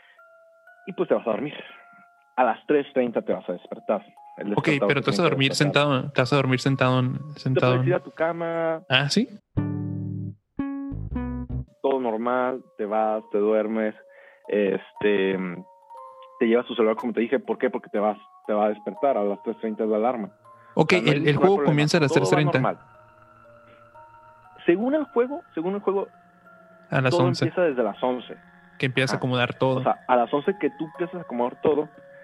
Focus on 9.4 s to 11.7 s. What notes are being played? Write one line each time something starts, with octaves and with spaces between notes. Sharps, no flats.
G#2 D3 F#3 D4
C#4
G#1
C2 B3
C2 B2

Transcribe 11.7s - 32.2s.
todo normal, te vas, te duermes, este, te llevas tu celular como te dije, ¿por qué? Porque te vas, te va a despertar a las 3.30 de la alarma. Ok, O sea, no hay- el, juego comienza a las todo va 3.30. Según el juego, según el juego, A las todo 11. empieza desde las 11. Que empiezas a acomodar todo. O sea, a las 11 que tú empiezas a acomodar todo.